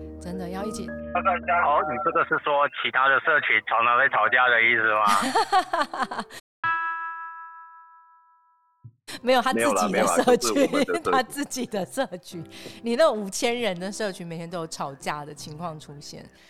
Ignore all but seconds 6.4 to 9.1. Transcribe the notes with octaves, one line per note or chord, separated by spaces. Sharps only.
B5 E6 G#6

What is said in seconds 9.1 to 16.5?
没有他自己的社，群他自己的社群。你那五千人的社群，每天都有吵架的情况出现。